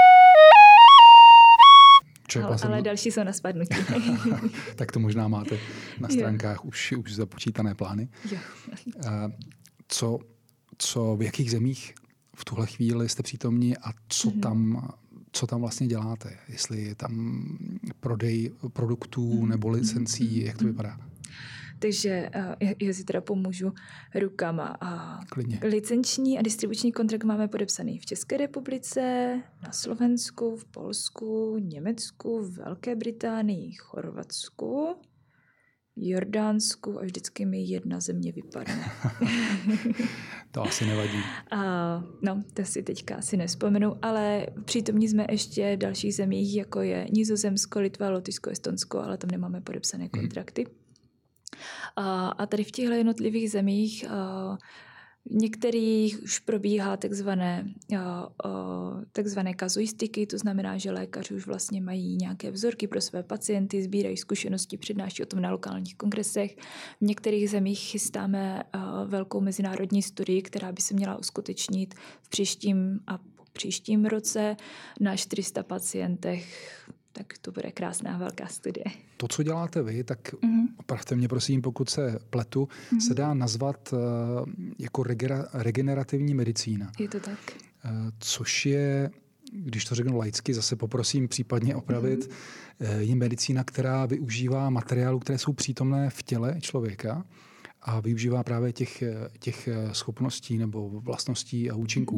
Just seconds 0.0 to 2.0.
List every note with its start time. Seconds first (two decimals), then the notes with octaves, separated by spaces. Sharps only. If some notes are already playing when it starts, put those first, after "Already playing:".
Already playing: F#5
0.35 D#5
0.52 A#5
0.55 G#5
0.77 A#5
0.88 C#6
0.98 A#5
1.58 A#5
1.63 C#6